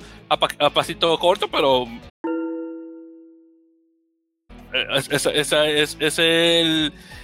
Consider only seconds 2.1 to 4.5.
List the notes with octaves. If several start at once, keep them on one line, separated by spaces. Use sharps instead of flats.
E4 B4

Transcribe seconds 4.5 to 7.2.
eh, ese es, el,